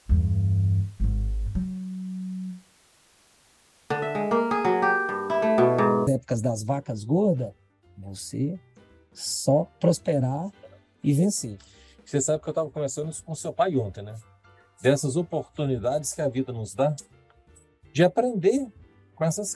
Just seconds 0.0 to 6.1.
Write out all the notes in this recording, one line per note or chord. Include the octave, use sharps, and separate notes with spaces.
E2 G2
G#1 G#2
F#3
D3
E5
G#3
A#3
G#4
F#3
G4
G2
E4
A3
B2
G#2